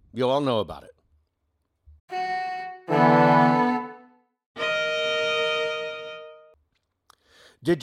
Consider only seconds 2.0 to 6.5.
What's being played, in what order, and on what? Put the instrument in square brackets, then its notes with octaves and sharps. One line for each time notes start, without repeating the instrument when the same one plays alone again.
[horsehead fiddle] F#4
[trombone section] D3 E3 [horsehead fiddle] B3 A4
[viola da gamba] A#4 D#5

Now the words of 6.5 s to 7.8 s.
Did